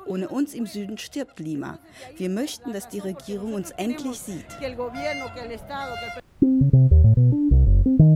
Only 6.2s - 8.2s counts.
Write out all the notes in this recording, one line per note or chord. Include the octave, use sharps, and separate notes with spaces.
C4
C#3
C3
D#2
A2
B2
D4
C2
F#1
C4
D#3